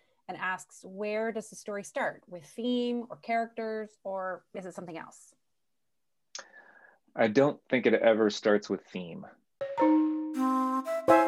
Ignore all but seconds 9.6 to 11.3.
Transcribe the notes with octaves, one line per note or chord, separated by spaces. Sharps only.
C#5
D#4 C5 A#5
C4
E5
E4 C5 C#5 E5 G#5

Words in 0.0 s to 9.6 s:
and asks, where does the story start? With theme or characters, or is it something else? I don't think it ever starts with theme.